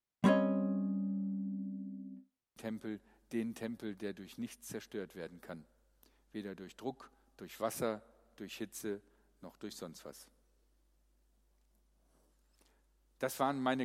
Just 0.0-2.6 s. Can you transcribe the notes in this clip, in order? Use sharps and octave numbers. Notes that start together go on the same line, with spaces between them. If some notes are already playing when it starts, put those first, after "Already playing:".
G3 C4 C#4 C#5 D#5